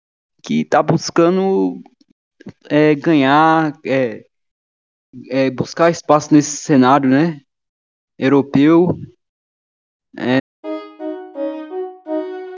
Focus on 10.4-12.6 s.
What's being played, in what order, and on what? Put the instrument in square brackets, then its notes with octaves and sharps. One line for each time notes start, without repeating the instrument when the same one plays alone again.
[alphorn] D#4 [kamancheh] G#4
[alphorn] D#4 [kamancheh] F#4
[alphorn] C#4 [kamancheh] D#4
[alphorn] F#4
[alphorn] D#4 [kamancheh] F#4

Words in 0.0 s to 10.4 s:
que tá buscando é, ganhar, é, é, buscar espaço nesse cenário, né? Europeu, é,